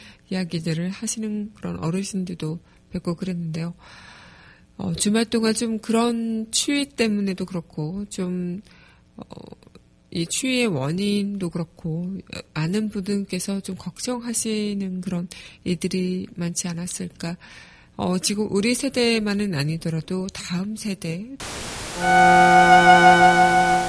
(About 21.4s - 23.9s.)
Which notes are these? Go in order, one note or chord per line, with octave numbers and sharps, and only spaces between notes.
F3 F#5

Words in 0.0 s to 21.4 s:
이야기들을 하시는 그런 어르신들도 뵙고 그랬는데요. 어, 주말 동안 좀 그런 추위 때문에도 그렇고 좀 어, 이 추위의 원인도 그렇고 많은 분들께서 좀 걱정하시는 그런 일들이 많지 않았을까. 어, 지금 우리 세대만은 아니더라도 다음 세대